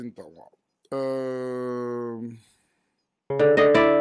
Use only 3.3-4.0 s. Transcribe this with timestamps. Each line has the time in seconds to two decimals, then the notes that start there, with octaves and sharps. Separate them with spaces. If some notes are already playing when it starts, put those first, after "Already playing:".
Already playing: C#3
3.39 D3
3.57 D3 D#5
3.74 E4 D5